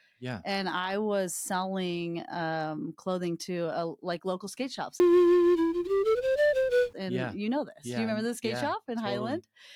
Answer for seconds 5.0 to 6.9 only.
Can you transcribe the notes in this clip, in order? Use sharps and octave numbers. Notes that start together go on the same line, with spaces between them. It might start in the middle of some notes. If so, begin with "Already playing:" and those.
Already playing: F4
E4
F4
F4
G4
A4
B4
C5
D5
C5
B4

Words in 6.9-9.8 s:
And Yeah. you know this. Yeah, Do you remember the skate yeah, shop in totally. Highland?